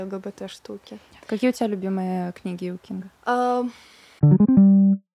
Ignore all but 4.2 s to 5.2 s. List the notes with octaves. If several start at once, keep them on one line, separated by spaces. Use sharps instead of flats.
D3
F#3
G#3
C4
G3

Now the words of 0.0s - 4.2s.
за ЛГБТ штуки. Какие у тебя любимые книги у Кинга? Uh,